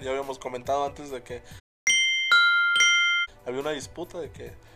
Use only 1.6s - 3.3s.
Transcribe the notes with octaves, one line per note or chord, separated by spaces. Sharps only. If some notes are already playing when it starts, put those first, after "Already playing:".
C7 G7
F6
C7 G7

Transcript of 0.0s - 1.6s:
Ya habíamos comentado antes de que